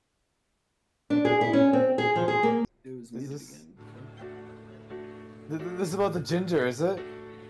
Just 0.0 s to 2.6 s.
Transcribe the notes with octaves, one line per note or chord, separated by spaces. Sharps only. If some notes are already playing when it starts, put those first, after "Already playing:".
D4
G#4
E4
C#4
C4
G#4
F3
G#4
A#3